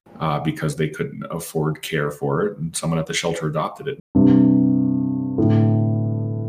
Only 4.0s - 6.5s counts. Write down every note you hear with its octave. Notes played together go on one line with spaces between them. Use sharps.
G2 C3
A2 D3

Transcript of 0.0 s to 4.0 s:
Uh, because they couldn't afford care for it, and someone at the shelter adopted it.